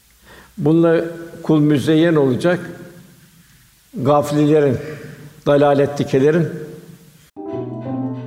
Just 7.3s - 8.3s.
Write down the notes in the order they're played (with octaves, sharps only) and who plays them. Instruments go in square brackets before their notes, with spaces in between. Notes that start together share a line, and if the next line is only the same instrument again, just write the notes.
[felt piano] D#4 [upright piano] G4
[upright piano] E4
[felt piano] B2 [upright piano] F#4
[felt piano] A3 [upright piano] E4
[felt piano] B2 [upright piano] C4
[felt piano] A4